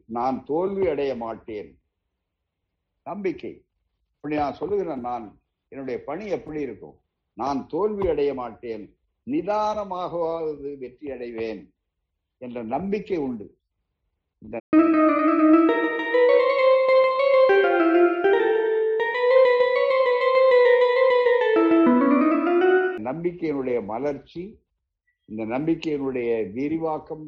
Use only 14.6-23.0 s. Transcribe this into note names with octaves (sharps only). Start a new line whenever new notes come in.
D#4
E4
D#4
D4
D#4
E4
D#4
E4
A#4
A#4
A#4
B4
C#5
C5
C#5
C5
C5
C5
C#5
C5
G4
F4
E4
F4
G4
A#4
A4
A#4
B4
C5
B4
B4
C#5
C5
B4
C5
C5
B4
A#4
B4
C5
B4
A#4
A4
E4
E4
B3
C#4
D4
D#4
E4
F4
F#4